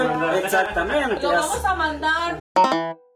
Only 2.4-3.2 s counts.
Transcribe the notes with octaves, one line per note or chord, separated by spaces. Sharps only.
F#3
C4
E3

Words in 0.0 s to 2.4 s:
mandar. Exactamente. Lo vamos a mandar